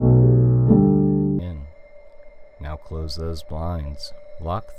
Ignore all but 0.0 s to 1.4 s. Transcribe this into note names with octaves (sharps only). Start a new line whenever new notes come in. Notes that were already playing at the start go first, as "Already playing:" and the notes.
Already playing: B1 B2 A3
G4
D2 D3 G3 A4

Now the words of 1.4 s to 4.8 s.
in. Now close those blinds, lock